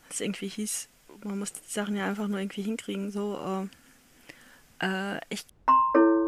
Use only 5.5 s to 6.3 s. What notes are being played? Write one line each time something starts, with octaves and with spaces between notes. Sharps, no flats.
A#5 C6
E4 A4 C#5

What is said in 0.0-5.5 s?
es irgendwie hieß, man muss die Sachen ja einfach nur irgendwie hinkriegen, so äh, äh, ich